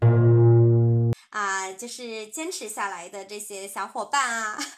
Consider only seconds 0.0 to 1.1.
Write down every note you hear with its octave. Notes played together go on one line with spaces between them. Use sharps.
A#2